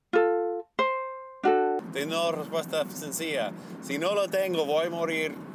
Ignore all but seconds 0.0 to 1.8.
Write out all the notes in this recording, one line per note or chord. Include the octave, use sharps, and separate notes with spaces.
F4 A4
C5
D4 F#4 A4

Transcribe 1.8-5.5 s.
Tengo respuesta sencilla. Si no lo tengo, voy a morir.